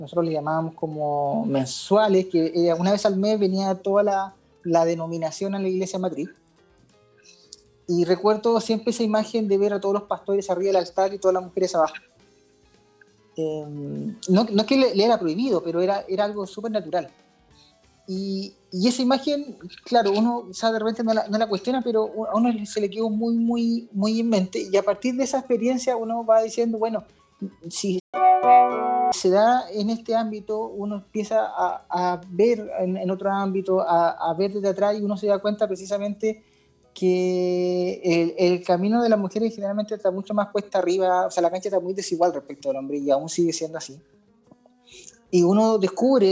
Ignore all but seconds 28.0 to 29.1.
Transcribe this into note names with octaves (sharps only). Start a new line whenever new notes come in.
F#4 D5 F#5
B3 B4 D5
A3 A4 C#6